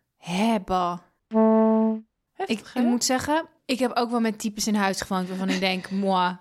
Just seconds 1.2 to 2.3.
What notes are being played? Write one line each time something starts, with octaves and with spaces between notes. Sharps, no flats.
A3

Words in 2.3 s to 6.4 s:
Heftig, ik hè? moet zeggen, ik heb ook wel met types in huis gewoond waarvan ik denk, moi,